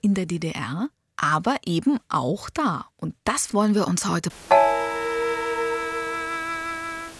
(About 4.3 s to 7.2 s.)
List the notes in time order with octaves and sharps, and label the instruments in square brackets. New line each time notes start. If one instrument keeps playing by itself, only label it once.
[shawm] E4 [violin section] A#4 [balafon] C#5 E5 [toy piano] G#5 A5